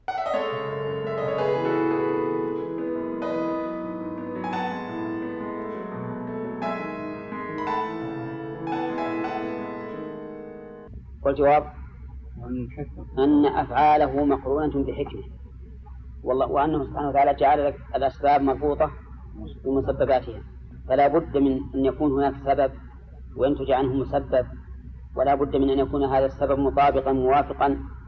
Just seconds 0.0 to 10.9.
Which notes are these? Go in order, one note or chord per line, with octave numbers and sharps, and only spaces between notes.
F#5
E5
D#5
G#3 A4 C#5
C#3
F#2
F#2
G#3 E5
C#3 D#5
C#5
B3 G#4 B4
E3 G#4
F#4 A4
A2
A2 G#4 B4
B3
E3
G#3
E3
B3
F#2
G#3
B4 D#5
E3
B3
F#3
G#2
G#2
B3
F#3
G#5
B3 F#5 A5
G#3
A2
A2
B3
G#3
A3
F#3
B2
B2
A3
F#3
G#3 E5 G#5
D#3
G#2
G#2
G#3
D#3
B5
A3 F#5 A5
E3
C#3
C#3
A3
E3
G#5
B3 F#5 A5
G#3
E5 G#5
A2
A2 F#5 A5
B3
G#3
A3
D#3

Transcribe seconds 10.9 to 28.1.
والجواب؟ أن أفعاله مقرونة بحكمة. والله وأنه سبحانه وتعالى جعل لك الأسباب مربوطة بمسبباتها. فلا بد من أن يكون هناك سبب وينتج عنه مسبب. ولا بد من أن يكون هذا السبب مطابقا موافقا